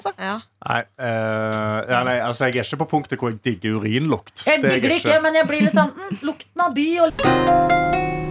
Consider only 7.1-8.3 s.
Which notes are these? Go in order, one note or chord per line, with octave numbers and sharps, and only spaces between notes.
C#5
C3 D#3 F#3 C4 F4 D#5
F5
F5
F#4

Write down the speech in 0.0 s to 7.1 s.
altså. Ja. Nei, uh, ja, nei, altså Jeg er ikke på punktet hvor jeg digger urinlukt. Jeg er digger det ikke, men jeg blir litt sånn mm, Lukten av by og